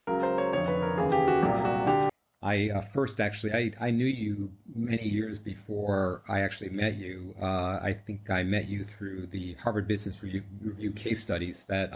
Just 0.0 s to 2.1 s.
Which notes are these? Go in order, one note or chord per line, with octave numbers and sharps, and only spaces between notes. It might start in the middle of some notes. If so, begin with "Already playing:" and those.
C#2 C#3 F#3 A#4
C5
C#5
F1 F2 D3 C#5
B4
A#4
D#2 C#3 E3 G#4
G4
F#4
C2 A#2 F#3 G4
F#4
D3 G4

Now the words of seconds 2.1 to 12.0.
I uh, first actually I, I knew you many years before I actually met you. Uh, I think I met you through the Harvard Business Review, Review case studies that